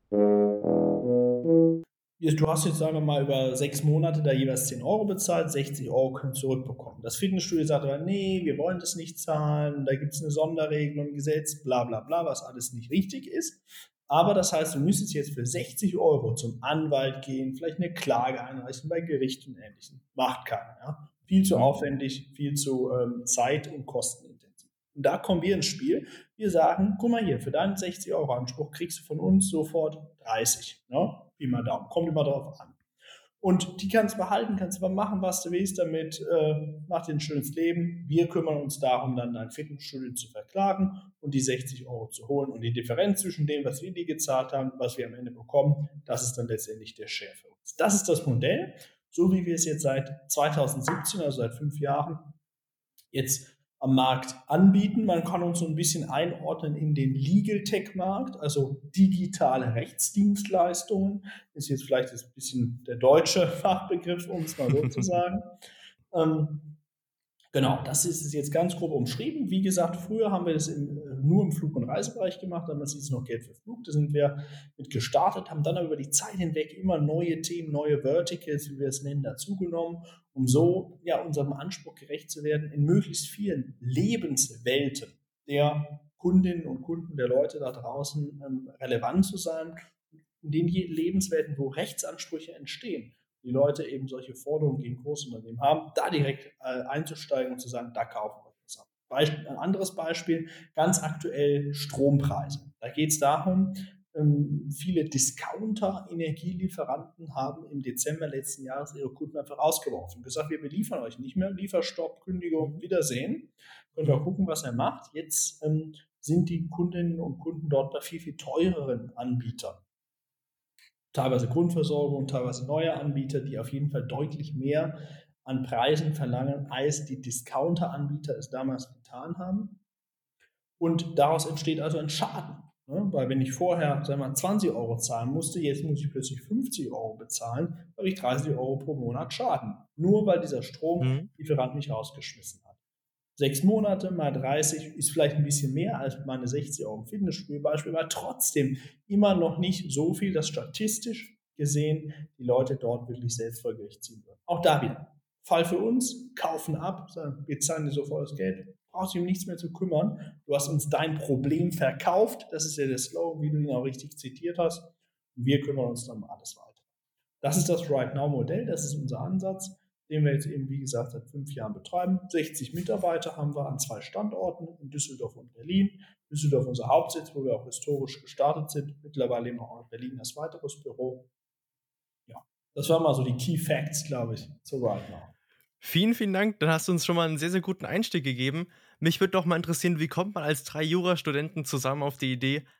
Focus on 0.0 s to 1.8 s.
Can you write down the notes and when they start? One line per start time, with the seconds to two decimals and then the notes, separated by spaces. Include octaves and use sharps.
0.12 G#2
0.62 E1
1.03 B2
1.44 E3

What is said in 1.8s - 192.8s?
du hast jetzt, sagen wir mal, über sechs Monate da jeweils 10 Euro bezahlt, 60 Euro können zurückbekommen. Das Fitnessstudio sagt aber, nee, wir wollen das nicht zahlen, da gibt es eine Sonderregelung im Gesetz, bla bla bla, was alles nicht richtig ist. Aber das heißt, du müsstest jetzt für 60 Euro zum Anwalt gehen, vielleicht eine Klage einreichen bei Gericht und Ähnlichem. Macht keiner. Ja? Viel zu aufwendig, viel zu ähm, zeit- und kostenintensiv. Und da kommen wir ins Spiel. Wir sagen, guck mal hier, für deinen 60 Euro Anspruch kriegst du von uns sofort 30. Ne? Wie mal Daumen. Kommt immer darauf an. Und die kannst du behalten, kannst du aber machen, was du willst damit, äh, mach dir ein schönes Leben. Wir kümmern uns darum, dann dein Fitnessstudio zu verklagen und die 60 Euro zu holen. Und die Differenz zwischen dem, was wir dir gezahlt haben, was wir am Ende bekommen, das ist dann letztendlich der Share für uns. Das ist das Modell, so wie wir es jetzt seit 2017, also seit fünf Jahren, jetzt am Markt anbieten. Man kann uns so ein bisschen einordnen in den Legal Tech Markt, also digitale Rechtsdienstleistungen. Ist jetzt vielleicht ein bisschen der deutsche Fachbegriff, um es mal so zu sagen. Ähm, Genau, das ist es jetzt ganz grob umschrieben. Wie gesagt, früher haben wir das im, äh, nur im Flug- und Reisebereich gemacht, damals hieß es noch Geld für Flug. Da sind wir mit gestartet, haben dann aber über die Zeit hinweg immer neue Themen, neue Verticals, wie wir es nennen, dazugenommen, um so ja unserem Anspruch gerecht zu werden, in möglichst vielen Lebenswelten der Kundinnen und Kunden, der Leute da draußen ähm, relevant zu sein, in den Lebenswelten, wo Rechtsansprüche entstehen die Leute eben solche Forderungen gegen Großunternehmen haben, da direkt äh, einzusteigen und zu sagen, da kaufen. Beispiel, ein anderes Beispiel, ganz aktuell Strompreise. Da geht es darum, ähm, viele Discounter-Energielieferanten haben im Dezember letzten Jahres ihre Kunden einfach rausgeworfen. Gesagt, wir beliefern euch nicht mehr, Lieferstopp, Kündigung, Wiedersehen. Könnt ihr gucken, was er macht. Jetzt ähm, sind die Kundinnen und Kunden dort bei viel, viel teureren Anbietern teilweise Grundversorgung, teilweise neue Anbieter, die auf jeden Fall deutlich mehr an Preisen verlangen, als die Discounter-Anbieter es damals getan haben. Und daraus entsteht also ein Schaden. Ne? Weil wenn ich vorher, sagen wir mal, 20 Euro zahlen musste, jetzt muss ich plötzlich 50 Euro bezahlen, weil ich 30 Euro pro Monat Schaden. Nur weil dieser Stromlieferant mhm. mich rausgeschmissen hat. Sechs Monate mal 30 ist vielleicht ein bisschen mehr als meine 60 Euro im Fitnessspielbeispiel, aber trotzdem immer noch nicht so viel, dass statistisch gesehen, die Leute dort wirklich selbst vor Gericht ziehen würden. Auch da wieder. Fall für uns, kaufen ab, sagen, wir zahlen dir sofort das Geld, brauchst dich um nichts mehr zu kümmern. Du hast uns dein Problem verkauft. Das ist ja der Slogan, wie du ihn auch richtig zitiert hast. Wir kümmern uns dann um alles weiter. Das ist das Right Now Modell. Das ist unser Ansatz, den wir jetzt eben, wie gesagt, seit fünf Jahren betreiben. 60 Mitarbeiter haben wir an zwei Standorten in Düsseldorf und Berlin. Düsseldorf unser Hauptsitz, wo wir auch historisch gestartet sind. Mittlerweile eben auch in Berlin als weiteres Büro. Ja, das waren mal so die Key Facts, glaube ich, zu Right Now. Vielen, vielen Dank. Dann hast du uns schon mal einen sehr, sehr guten Einstieg gegeben. Mich würde doch mal interessieren, wie kommt man als drei Jurastudenten zusammen auf die Idee,